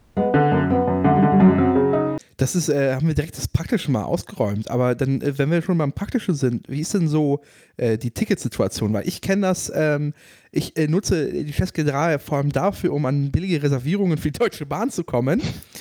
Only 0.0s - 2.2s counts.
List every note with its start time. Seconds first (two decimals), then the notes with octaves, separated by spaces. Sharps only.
0.17 G#3 B3
0.34 D3
0.52 F#2 A#3
0.70 B3 C4
0.88 F#2
1.04 D3 A3
1.16 G3
1.23 D3 G#3
1.32 G3
1.40 F#2 F#3
1.49 G#3
1.58 F#3 C4
1.75 C#3
1.93 D#4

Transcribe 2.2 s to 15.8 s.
Das ist, äh, haben wir direkt das Praktische mal ausgeräumt. Aber dann, äh, wenn wir schon beim Praktischen sind, wie ist denn so äh, die Ticketsituation? Weil ich kenne das, ähm, ich äh, nutze die Festgedrahe vor allem dafür, um an billige Reservierungen für die Deutsche Bahn zu kommen.